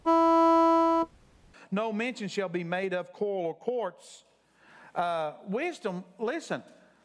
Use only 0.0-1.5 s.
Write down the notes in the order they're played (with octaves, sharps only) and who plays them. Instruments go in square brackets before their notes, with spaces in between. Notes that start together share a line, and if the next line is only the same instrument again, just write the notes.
[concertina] E4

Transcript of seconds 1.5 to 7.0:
No mention shall be made of coral or quartz. Uh, wisdom, listen,